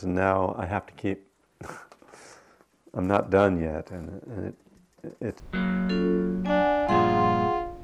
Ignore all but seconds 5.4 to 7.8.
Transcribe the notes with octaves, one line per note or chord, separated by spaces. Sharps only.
F#3 A#3
C#4 F4 A4
D4 F#5 G#5
G2 A#2 F3 F4 G#4 F#5 C6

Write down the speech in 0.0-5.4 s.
and now I have to keep. I'm not done yet, and, and it, it